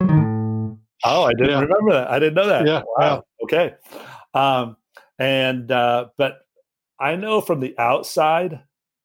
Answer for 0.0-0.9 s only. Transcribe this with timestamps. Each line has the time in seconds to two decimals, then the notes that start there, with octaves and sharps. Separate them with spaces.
0.01 F#3
0.09 D#3
0.17 A2